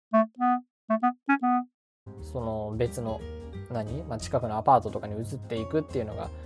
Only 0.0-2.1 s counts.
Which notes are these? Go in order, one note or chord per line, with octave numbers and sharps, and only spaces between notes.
A3
B3
A3
B3
C#4
B3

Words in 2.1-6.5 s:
その別の何、まあ、近くのアパートとかに移っていくっていうのが、